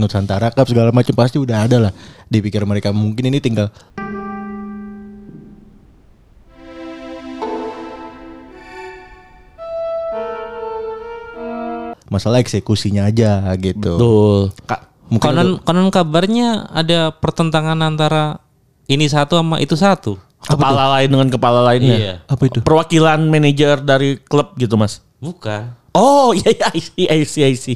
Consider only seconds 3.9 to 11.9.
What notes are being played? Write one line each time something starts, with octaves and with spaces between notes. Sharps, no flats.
G#3 G4
C4 E4
B3 A4
F#4 A5 D7
E5
A3 A#4
A4
A#4
A#3 E4